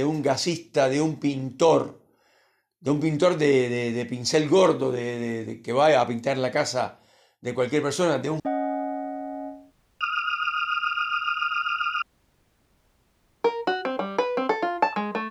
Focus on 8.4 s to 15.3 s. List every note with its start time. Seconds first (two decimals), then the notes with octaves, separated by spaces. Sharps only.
8.45 C#4 D#5 F#5
10.01 D#6 F6
13.44 A#4
13.67 F#4
13.85 C4
13.99 G3
14.18 B4
14.37 C4
14.49 A4
14.62 F4
14.82 A5
14.96 G#3
15.15 A3